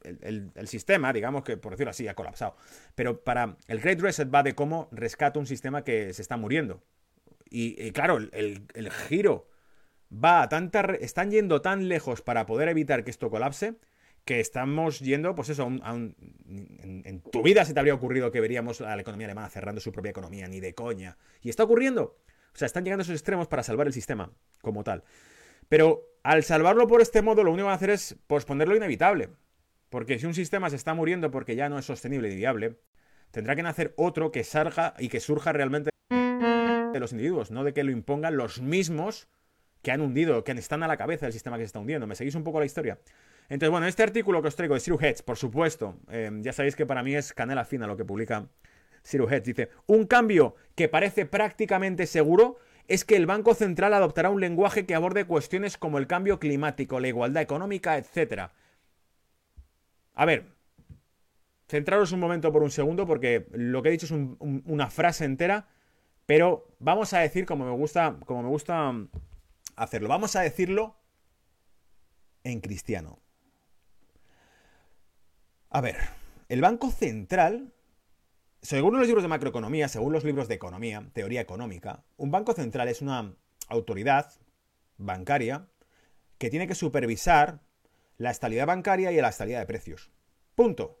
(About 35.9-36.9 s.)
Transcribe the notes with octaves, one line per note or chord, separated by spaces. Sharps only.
B3
A#3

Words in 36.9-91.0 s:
de los individuos, no de que lo impongan los mismos que han hundido, que están a la cabeza del sistema que se está hundiendo. ¿Me seguís un poco la historia? Entonces, bueno, este artículo que os traigo de Siru Hedge, por supuesto, eh, ya sabéis que para mí es canela fina lo que publica Siru Hedge. Dice, un cambio que parece prácticamente seguro es que el Banco Central adoptará un lenguaje que aborde cuestiones como el cambio climático, la igualdad económica, etc. A ver, centraros un momento por un segundo porque lo que he dicho es una frase entera, pero vamos a decir como me gusta, como me gusta hacerlo. Vamos a decirlo en cristiano. A ver, el Banco Central según los libros de macroeconomía, según los libros de economía, teoría económica, un banco central es una autoridad bancaria que tiene que supervisar la estabilidad bancaria y la estabilidad de precios. Punto.